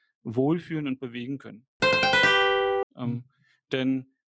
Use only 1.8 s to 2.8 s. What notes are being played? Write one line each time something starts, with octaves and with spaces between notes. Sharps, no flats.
C5
C5
G5
B4
G4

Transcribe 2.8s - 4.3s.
Ähm, mhm. Ähm, denn